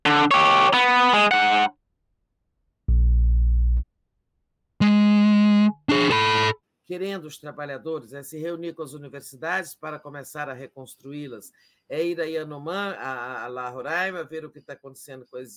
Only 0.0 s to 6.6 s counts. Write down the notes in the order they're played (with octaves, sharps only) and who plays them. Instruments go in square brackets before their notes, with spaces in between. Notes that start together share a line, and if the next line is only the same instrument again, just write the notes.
[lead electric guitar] D3
G4 C#5
B3
G#3
G#2 F#5
[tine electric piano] A#1
[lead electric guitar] G#3
D4 G#4
A4 B5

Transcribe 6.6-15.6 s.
querendo os trabalhadores, é se reunir com as universidades para começar a reconstruí-las, é ir a Yanomã, a, a La Roraima, ver o que está acontecendo com os